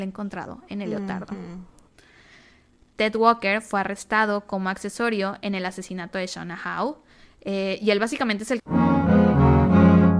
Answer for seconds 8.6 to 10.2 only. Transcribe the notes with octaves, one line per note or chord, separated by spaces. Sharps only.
F2 D#3 A#3 C#4
F2 F3 G#3 B3
D#2 C#3 F#3 A#3
F#2 F3 G#3 C#4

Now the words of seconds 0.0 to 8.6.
encontrado en el leotardo. Ted Walker fue arrestado como accesorio en el asesinato de Shauna Howe eh, y él básicamente es el